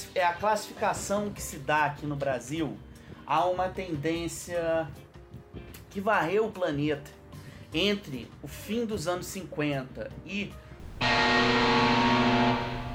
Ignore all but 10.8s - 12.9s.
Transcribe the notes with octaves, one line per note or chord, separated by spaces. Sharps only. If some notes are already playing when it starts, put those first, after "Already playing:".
B2 A#3